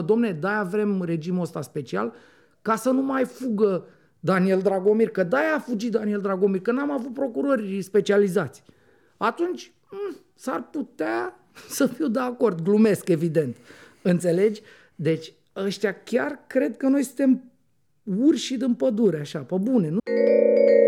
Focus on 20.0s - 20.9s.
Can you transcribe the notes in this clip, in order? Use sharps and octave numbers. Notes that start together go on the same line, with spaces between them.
A3 C#4 F#4 A#4 C5
B4 C#5
C5 D5
C#5
A#4 C5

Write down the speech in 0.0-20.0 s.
domne, de-aia vrem regimul ăsta special, ca să nu mai fugă Daniel Dragomir, că de-aia a fugit Daniel Dragomir, că n-am avut procurori specializați. Atunci, m- s-ar putea să fiu de acord, glumesc, evident. Înțelegi? Deci, ăștia chiar cred că noi suntem urși din pădure, așa, pe bune. Nu